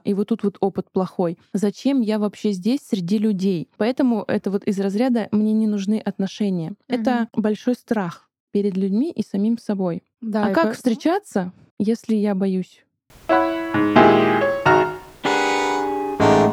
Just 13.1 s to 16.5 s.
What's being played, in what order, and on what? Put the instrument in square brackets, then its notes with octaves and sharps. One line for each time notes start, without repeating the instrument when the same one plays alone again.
[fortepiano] E4 C#5 F#5 B5
G#2
A#2 D#3 G#3 E4 G4 G#4
C#5
G#1 F#4 A#5 F6
[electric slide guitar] D4 G4 G#4 [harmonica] A#4 B4 F#5
[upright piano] A1 [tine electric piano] G#3 A3 D#4 [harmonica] D4 A#4 G5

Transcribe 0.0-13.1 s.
и вот тут вот опыт плохой. Зачем я вообще здесь среди людей? Поэтому это вот из разряда «мне не нужны отношения». Угу. Это большой страх перед людьми и самим собой. Да, а как по... встречаться, если я боюсь?